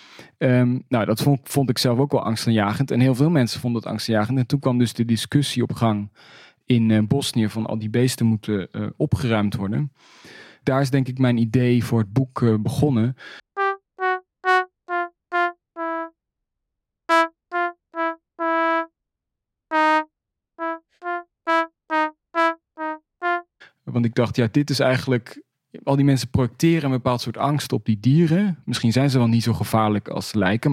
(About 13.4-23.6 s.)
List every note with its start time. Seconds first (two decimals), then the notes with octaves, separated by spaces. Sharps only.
13.57 G4
14.01 F#4
14.46 F#4
14.90 F4
15.33 F4
15.78 E4
17.09 E4
17.53 F4
17.97 E4
18.41 E4
19.72 D#4
20.60 E4
21.05 F4
21.48 E4
21.92 D#4
22.36 E4
22.79 D#4
23.23 F4